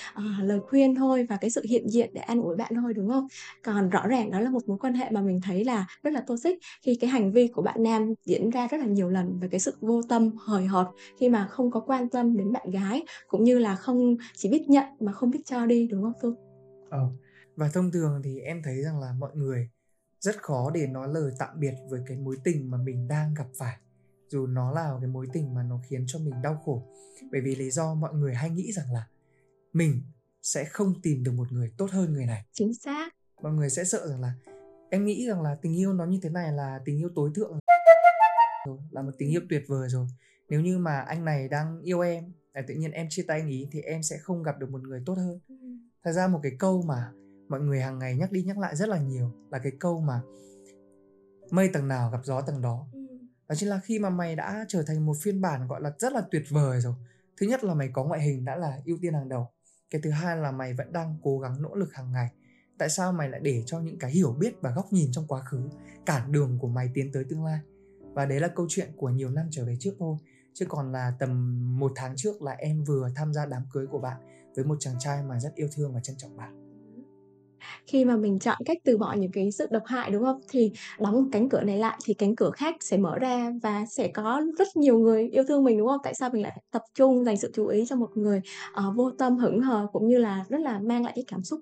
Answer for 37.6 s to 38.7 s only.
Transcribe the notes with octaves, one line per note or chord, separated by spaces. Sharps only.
F5
E5
F5
A5
A#5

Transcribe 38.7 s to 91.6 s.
rồi là một tình yêu tuyệt vời rồi. Nếu như mà anh này đang yêu em là tự nhiên em chia tay anh ý thì em sẽ không gặp được một người tốt hơn. Ừ. thật ra một cái câu mà mọi người hàng ngày nhắc đi nhắc lại rất là nhiều là cái câu mà mây tầng nào gặp gió tầng đó. Ừ. đó chính là khi mà mày đã trở thành một phiên bản gọi là rất là tuyệt vời rồi. Thứ nhất là mày có ngoại hình đã là ưu tiên hàng đầu. Cái thứ hai là mày vẫn đang cố gắng nỗ lực hàng ngày tại sao mày lại để cho những cái hiểu biết và góc nhìn trong quá khứ cản đường của mày tiến tới tương lai? Và đấy là câu chuyện của nhiều năm trở về trước thôi. Chứ còn là tầm một tháng trước là em vừa tham gia đám cưới của bạn với một chàng trai mà rất yêu thương và trân trọng bạn khi mà mình chọn cách từ bỏ những cái sự độc hại đúng không? Thì đóng cánh cửa này lại thì cánh cửa khác sẽ mở ra và sẽ có rất nhiều người yêu thương mình đúng không? Tại sao mình lại tập trung dành sự chú ý cho một người uh, vô tâm hững hờ cũng như là rất là mang lại cái cảm xúc